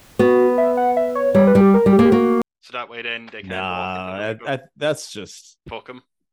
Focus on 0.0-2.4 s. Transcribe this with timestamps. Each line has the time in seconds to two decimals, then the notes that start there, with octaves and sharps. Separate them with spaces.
0.19 B3 F#4
0.58 E5
0.77 F#5
0.97 E5
1.15 C#5
1.35 G3 C#5
1.47 B4
1.55 G3
1.61 G4
1.74 A#4
1.86 G3
1.93 G4
1.99 A#3
2.05 G4
2.12 A#3 F#4